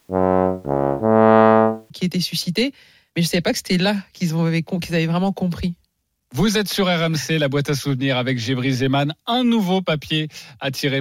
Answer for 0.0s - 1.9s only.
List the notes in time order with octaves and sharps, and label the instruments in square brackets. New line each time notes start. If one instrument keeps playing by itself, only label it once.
[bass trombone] F#2
C#2
A2